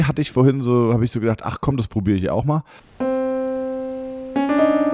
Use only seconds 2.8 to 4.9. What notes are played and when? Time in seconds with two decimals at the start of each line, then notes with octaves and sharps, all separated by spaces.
3.00 C4
4.36 C#4
4.49 D4
4.58 D#4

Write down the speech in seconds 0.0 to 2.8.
hatte ich vorhin so, habe ich so gedacht, ach komm, das probiere ich auch mal.